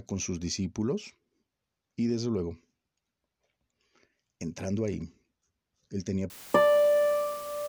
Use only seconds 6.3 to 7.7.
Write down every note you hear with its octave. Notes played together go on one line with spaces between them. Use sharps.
D5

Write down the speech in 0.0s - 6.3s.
con sus discípulos y desde luego, entrando ahí, él tenía